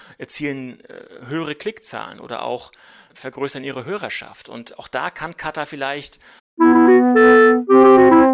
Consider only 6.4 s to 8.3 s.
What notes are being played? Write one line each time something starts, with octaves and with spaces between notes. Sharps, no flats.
B3 E4
E4
F#4
A4
C4 G4
G4
F#4
E4